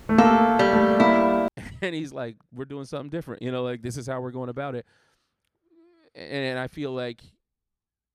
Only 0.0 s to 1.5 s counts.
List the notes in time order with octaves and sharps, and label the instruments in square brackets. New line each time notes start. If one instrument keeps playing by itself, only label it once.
[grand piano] A3
[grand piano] A#3 [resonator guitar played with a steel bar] A4
[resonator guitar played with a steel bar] G3
[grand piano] A3
[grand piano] A#3 [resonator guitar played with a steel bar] E4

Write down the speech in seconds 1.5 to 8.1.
and he's like, we're doing something different. You know, like this is how we're going about it. And I feel like,